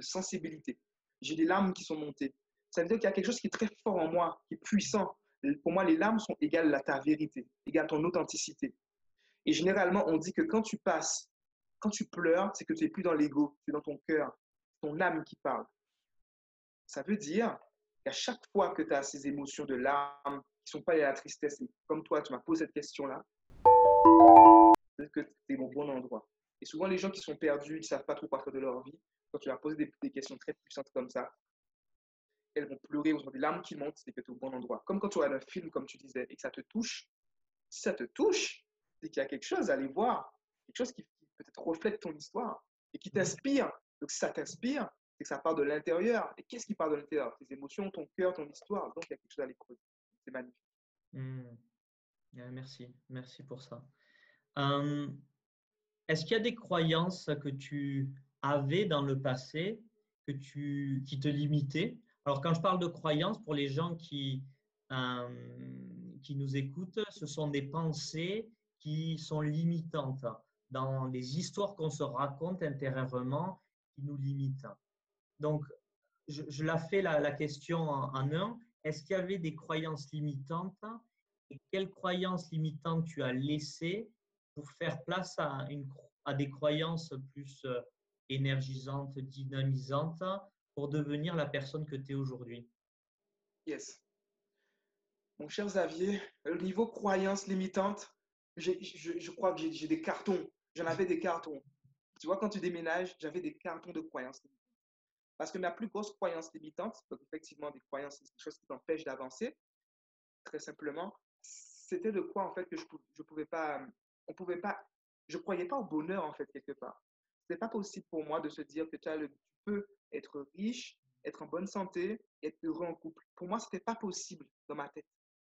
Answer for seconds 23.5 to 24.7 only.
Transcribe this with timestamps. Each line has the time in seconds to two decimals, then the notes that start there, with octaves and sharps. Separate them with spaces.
23.65 B4 A5
23.85 D5
24.05 E4 B5
24.20 F5
24.24 D5 G5
24.36 A5
24.45 E4 B5